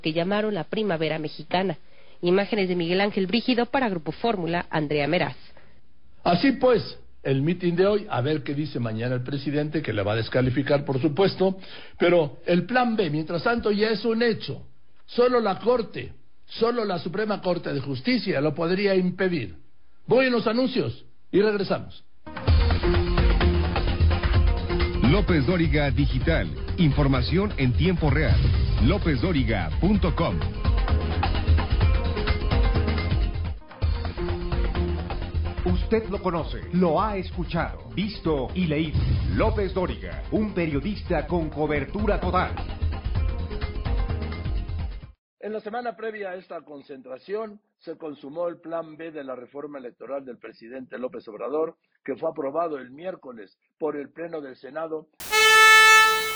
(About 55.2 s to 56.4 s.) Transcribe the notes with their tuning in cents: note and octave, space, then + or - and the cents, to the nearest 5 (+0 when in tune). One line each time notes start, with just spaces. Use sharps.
A4 -5